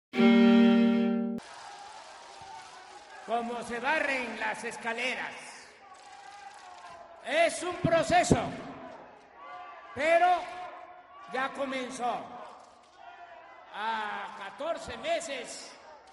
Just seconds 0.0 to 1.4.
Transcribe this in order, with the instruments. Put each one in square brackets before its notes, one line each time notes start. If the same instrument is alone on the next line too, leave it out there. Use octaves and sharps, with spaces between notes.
[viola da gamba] G3 A#3